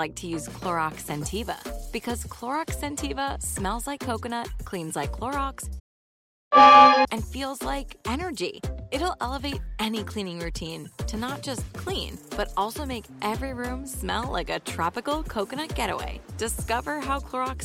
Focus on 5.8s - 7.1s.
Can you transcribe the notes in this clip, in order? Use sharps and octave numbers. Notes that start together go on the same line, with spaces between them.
C4 D5 G#5